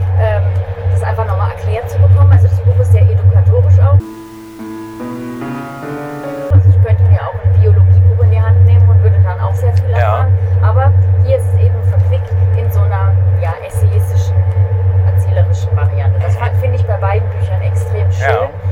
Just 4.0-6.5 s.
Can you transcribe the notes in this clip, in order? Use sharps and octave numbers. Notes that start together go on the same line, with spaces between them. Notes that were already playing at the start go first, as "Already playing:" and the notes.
Already playing: A2
A2
B2
C#3
D3
C#4